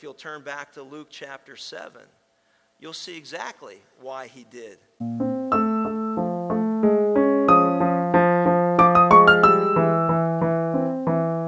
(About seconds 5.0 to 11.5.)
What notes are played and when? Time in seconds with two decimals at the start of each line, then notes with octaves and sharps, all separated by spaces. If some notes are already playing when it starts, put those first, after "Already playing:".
Already playing: A#2
5.20 C4
5.52 A3 E6
5.85 A3
6.17 F3
6.50 A3
6.83 G#3
7.16 C#4
7.48 F3 D#6
7.80 F3
8.14 F3
8.46 F3
8.79 F3 D6
8.95 D#6
9.11 G#3 C#6
9.27 F6
9.43 G3 E6
9.76 E3
10.09 E3
10.41 E3
10.74 C4
11.07 E3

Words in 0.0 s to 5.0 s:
you'll turn back to Luke chapter 7, you'll see exactly why he did